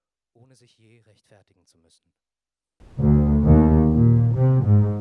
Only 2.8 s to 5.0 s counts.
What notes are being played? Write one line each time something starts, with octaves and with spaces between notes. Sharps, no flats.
D2
D#2
A#2
C3
G#2